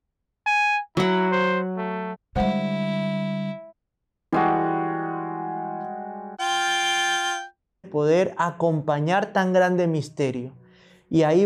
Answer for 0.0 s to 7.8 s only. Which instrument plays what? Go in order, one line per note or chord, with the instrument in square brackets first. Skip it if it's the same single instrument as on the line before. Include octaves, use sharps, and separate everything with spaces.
[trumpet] G#5
[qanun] F#3 F#5 [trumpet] E4
[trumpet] C5
A3
[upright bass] D3 G3 [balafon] G#3 C5 F#5 [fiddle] E4
[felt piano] E3 [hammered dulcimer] G3 G#3 F#4
[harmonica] F4 G5